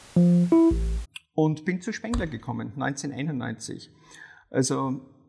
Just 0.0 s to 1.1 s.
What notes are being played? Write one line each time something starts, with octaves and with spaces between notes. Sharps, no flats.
F3
E4
A1